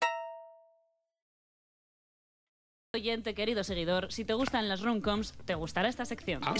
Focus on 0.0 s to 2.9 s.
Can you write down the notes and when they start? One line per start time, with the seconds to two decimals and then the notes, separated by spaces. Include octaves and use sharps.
0.02 E5 A#5